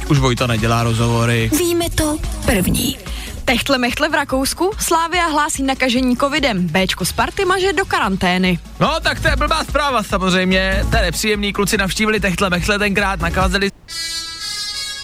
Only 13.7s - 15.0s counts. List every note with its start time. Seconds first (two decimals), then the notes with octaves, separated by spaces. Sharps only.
13.90 E4
14.40 G#4
14.72 C#5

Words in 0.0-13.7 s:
už Vojta nedělá rozhovory. Víme to první. Techtle mechtle v Rakousku, Slávia hlásí nakažení covidem, Bčko Sparty maže do karantény. No, tak to je blbá zpráva samozřejmě. To je nepříjemný, kluci navštívili techtle mechle tenkrát, nakazili